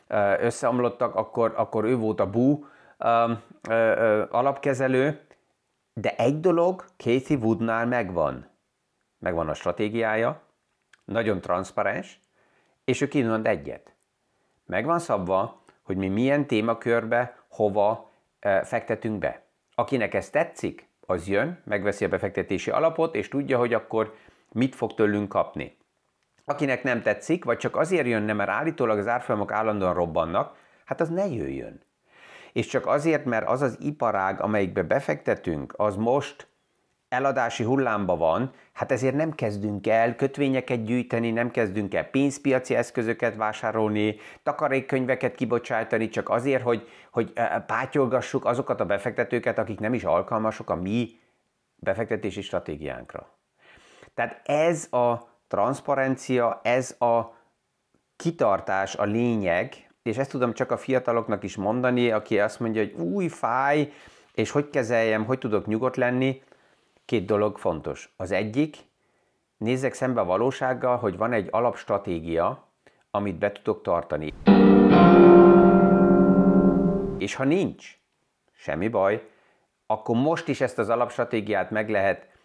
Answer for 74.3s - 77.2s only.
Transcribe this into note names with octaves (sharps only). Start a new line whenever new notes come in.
G2 G3 A#3
F#2 C#3 F3 G3 F4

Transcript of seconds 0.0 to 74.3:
összeomlottak, akkor, akkor ő volt a bú alapkezelő, de egy dolog Casey Woodnál megvan. Megvan a stratégiája, nagyon transzparens, és ő kimond egyet. Megvan szabva, hogy mi milyen témakörbe, hova fektetünk be. Akinek ez tetszik, az jön, megveszi a befektetési alapot, és tudja, hogy akkor mit fog tőlünk kapni. Akinek nem tetszik, vagy csak azért jönne, mert állítólag az árfolyamok állandóan robbannak, hát az ne jöjjön. És csak azért, mert az az iparág, amelyikbe befektetünk, az most eladási hullámba van, hát ezért nem kezdünk el kötvényeket gyűjteni, nem kezdünk el pénzpiaci eszközöket vásárolni, takarékkönyveket kibocsátani, csak azért, hogy, hogy pátyolgassuk azokat a befektetőket, akik nem is alkalmasok a mi befektetési stratégiánkra. Tehát ez a transzparencia, ez a kitartás a lényeg, és ezt tudom csak a fiataloknak is mondani, aki azt mondja, hogy új fáj, és hogy kezeljem, hogy tudok nyugodt lenni. Két dolog fontos. Az egyik, nézzek szembe a valósággal, hogy van egy alapstratégia, amit be tudok tartani.